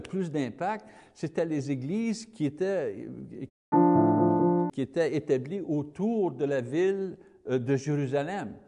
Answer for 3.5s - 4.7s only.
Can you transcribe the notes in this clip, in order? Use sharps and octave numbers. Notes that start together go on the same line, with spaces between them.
F3 D4
A2
F3
F3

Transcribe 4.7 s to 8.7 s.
établies autour de la ville euh, de Jérusalem.